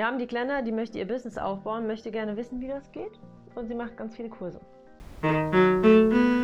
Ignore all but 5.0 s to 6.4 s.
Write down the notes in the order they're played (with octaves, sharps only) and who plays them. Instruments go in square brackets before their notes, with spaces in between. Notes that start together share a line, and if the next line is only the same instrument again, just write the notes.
[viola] D#3
F#3
A3
B3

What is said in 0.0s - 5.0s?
haben die Kleiner, die möchte ihr Business aufbauen, möchte gerne wissen, wie das geht und sie macht ganz viele Kurse.